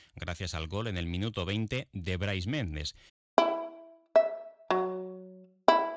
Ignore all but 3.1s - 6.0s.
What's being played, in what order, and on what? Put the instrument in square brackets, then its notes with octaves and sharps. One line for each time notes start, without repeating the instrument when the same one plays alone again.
[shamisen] E4
E5
F#3
E4